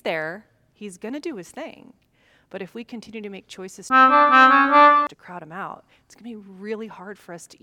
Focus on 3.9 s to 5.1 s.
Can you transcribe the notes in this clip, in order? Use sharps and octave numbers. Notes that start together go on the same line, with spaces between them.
C4
D4
C4
C#4
D4